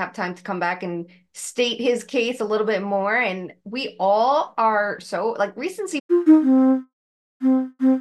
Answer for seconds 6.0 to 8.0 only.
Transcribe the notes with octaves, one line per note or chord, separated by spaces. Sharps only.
F4
D#4
C4
C4
C4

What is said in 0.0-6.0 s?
have time to come back and state his case a little bit more. And we all are so, like, recency